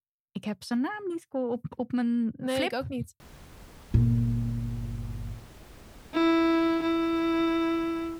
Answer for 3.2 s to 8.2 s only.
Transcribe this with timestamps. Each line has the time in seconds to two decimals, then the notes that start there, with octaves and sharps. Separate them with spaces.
3.94 G1 A#2
6.13 E4
6.82 E4